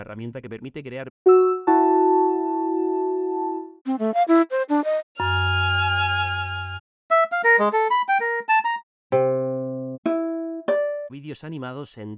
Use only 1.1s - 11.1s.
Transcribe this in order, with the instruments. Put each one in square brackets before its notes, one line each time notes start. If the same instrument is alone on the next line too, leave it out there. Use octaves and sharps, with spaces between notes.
[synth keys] F#4 E6
E4 F#4 A5
[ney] C4
A3
F5
E4
C5
D4
D#5
[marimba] F#2 [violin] G#5 F6
[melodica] E5
F5
A#4
G#3
A4
B5
G5
A#4
A5
A#5
[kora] C3
[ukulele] E4
D5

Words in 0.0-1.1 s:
herramienta que permite crear